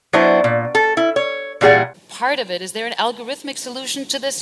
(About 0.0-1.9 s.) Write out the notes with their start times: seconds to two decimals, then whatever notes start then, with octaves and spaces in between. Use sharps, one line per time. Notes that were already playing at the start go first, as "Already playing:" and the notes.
0.13 F#3 B3 D4 E4 C5
0.44 A#2
0.75 A4
0.97 E4
1.16 C#5
1.61 A#2 E3 G3 G#4 D5 F#5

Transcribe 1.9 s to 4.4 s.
part of it. Is there an algorithmic solution to this?